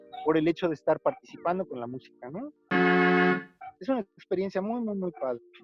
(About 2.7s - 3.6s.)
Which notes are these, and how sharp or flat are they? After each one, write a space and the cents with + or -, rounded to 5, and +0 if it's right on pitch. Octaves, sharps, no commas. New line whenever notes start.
F#3 -45 C#4 -20 A4 -25